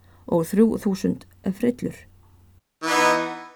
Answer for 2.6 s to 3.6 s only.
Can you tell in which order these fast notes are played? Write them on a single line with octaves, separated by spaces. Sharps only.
E3 B3 D#4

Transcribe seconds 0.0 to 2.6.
og 3000 frillur.